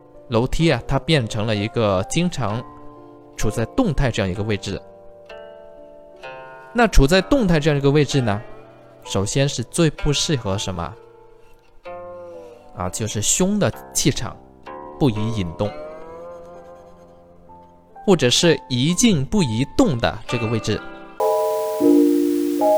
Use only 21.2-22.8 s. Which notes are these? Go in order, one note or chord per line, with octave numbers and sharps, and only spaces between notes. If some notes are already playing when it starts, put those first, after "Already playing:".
Already playing: A4 C5 D#5 G#5 B5
D4 F4 A#4
C5 D#5 G#5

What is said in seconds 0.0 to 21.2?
楼梯啊，它变成了一个经常处在动态这样一个位置。那处在动态这样一个位置呢，首先是最不适合什么啊？就是凶的气场不宜引动。或者是一静不移动的这个位置，